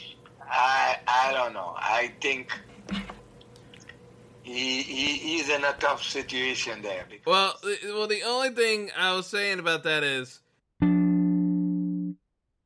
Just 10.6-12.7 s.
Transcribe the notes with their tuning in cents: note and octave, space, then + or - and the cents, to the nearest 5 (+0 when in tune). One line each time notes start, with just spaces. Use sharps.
F3 +35 D4 -15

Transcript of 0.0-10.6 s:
I I don't know. I think he, he he's in a tough situation there. Well, well, the only thing I was saying about that is